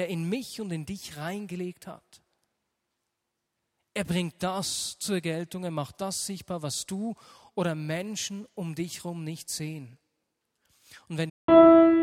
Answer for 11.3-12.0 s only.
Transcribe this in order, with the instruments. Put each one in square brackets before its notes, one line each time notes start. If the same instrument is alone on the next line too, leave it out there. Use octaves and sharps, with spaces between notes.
[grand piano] E4